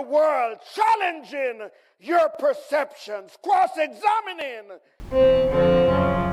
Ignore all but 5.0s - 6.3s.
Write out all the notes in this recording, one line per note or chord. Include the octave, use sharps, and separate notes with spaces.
E2 B2 C4
F2 D3 F3 C4
F#2 C#3 F3